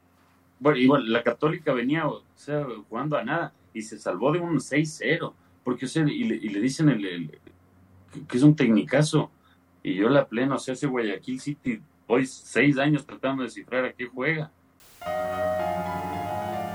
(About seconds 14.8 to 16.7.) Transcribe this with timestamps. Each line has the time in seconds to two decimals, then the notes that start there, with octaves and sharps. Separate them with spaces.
15.02 F5
15.06 F#2 D#5 F#5
15.24 F#2
15.33 D#5 F#5
15.42 F#2
15.59 F3 F5 G#5
15.77 F#2
15.86 G#5 B5
15.95 D3
16.13 G#2 F5 G#5
16.26 D#5 F#5
16.31 F3
16.42 F#5
16.48 F3 D5 F5